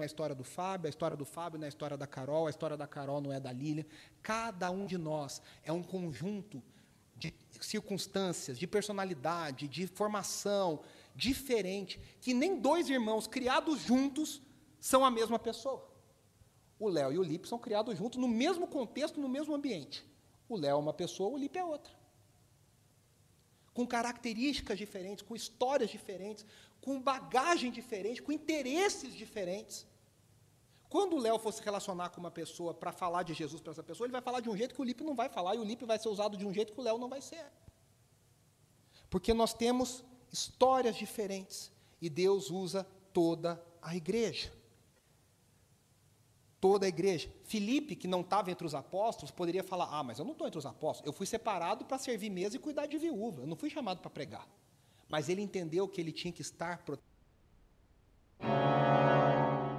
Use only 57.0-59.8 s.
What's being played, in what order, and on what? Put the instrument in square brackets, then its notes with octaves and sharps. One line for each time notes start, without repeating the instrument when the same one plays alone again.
[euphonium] D2 [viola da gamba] C#3 C#4 [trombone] F#3 [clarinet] G4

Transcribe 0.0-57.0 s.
a história do Fábio, a história do Fábio não é a história da Carol, a história da Carol não é da Lília. Cada um de nós é um conjunto de circunstâncias, de personalidade, de formação, diferente, que nem dois irmãos criados juntos são a mesma pessoa. O Léo e o Lipe são criados juntos no mesmo contexto, no mesmo ambiente. O Léo é uma pessoa, o Lipe é outra. Com características diferentes, com histórias diferentes, com bagagem diferente, com interesses diferentes. Quando o Léo for se relacionar com uma pessoa para falar de Jesus para essa pessoa, ele vai falar de um jeito que o Lipe não vai falar, e o Lipe vai ser usado de um jeito que o Léo não vai ser. Porque nós temos histórias diferentes. E Deus usa toda a igreja. toda a igreja. Filipe, que não estava entre os apóstolos, poderia falar: Ah, mas eu não estou entre os apóstolos, eu fui separado para servir mesa e cuidar de viúva, eu não fui chamado para pregar. Mas ele entendeu que ele tinha que estar pronto.